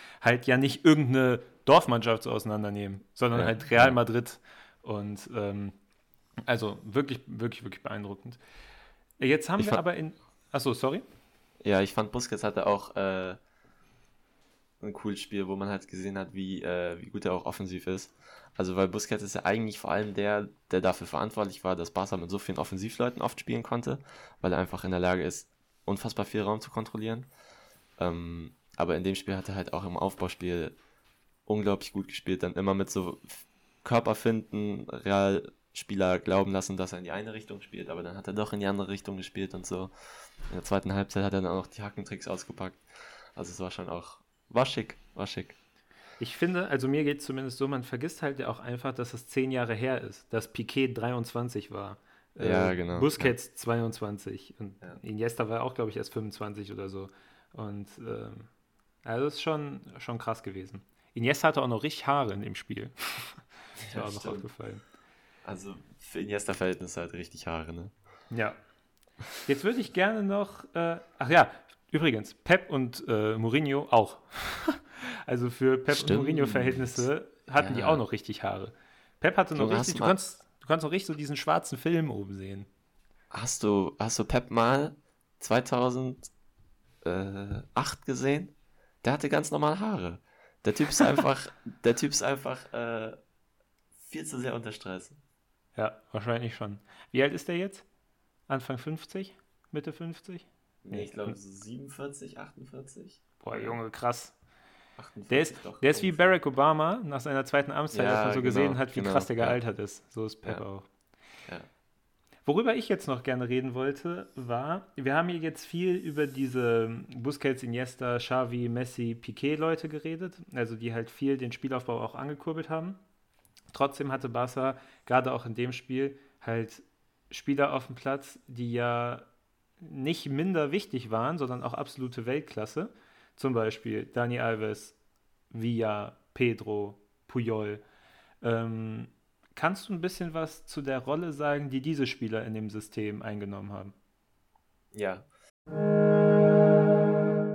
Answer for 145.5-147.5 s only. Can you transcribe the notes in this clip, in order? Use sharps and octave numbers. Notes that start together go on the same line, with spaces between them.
D#3 G#3